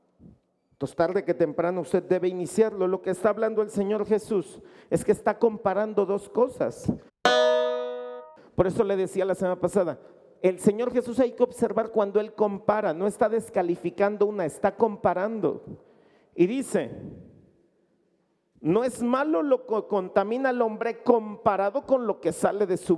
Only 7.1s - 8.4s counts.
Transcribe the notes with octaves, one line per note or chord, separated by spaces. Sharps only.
B3 D#5 A#5